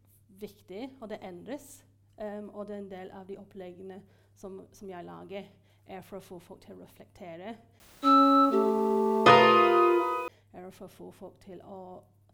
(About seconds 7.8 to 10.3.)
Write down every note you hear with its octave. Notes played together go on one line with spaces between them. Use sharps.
C#4 E6
A3 G4
F4 F#4 A#4 B4 D#6